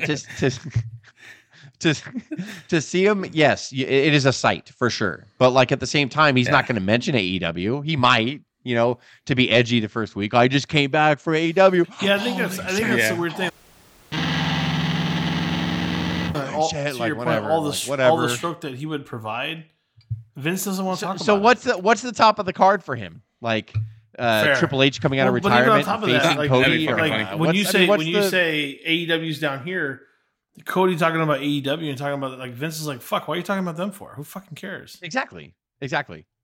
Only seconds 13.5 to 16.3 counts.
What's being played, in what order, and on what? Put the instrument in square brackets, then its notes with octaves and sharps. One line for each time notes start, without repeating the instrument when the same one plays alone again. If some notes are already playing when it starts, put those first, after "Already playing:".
[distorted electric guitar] F2 D#3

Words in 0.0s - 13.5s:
To, to, to, to see him, yes, it is a sight for sure. But like at the same time, he's not going to mention AEW. He might, you know, to be edgy the first week. I just came back for AEW. Yeah, I think that's I think shit. that's Yeah. the weird thing.